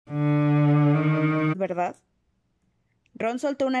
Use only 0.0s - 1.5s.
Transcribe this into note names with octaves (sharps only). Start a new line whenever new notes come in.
D3
D#3